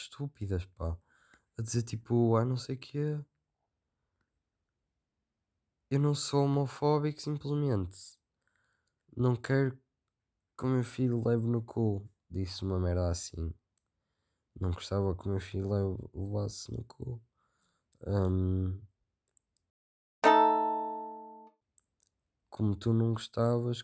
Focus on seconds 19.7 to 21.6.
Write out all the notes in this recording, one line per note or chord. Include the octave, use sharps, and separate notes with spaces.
A3 D#4 A4